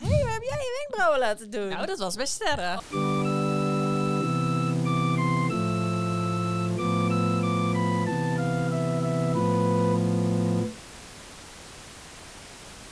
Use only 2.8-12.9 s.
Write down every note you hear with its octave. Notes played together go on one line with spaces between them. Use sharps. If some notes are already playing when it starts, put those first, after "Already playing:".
D3 G3 B3 D6
E6
C3 E3 B3
D6
C6
A2 F3 A3 E6
A2 F3 B3 D6
E6
D6
B5
C3 E3 B3 A5
F5
E5
E5
A2 F3 B3 B4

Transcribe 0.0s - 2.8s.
hé, hey, waar heb jij je wenkbrauwen laten doen? Nou, dat was best sterren.